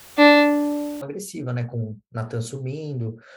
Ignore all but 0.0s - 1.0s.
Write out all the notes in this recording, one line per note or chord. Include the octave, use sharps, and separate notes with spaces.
D4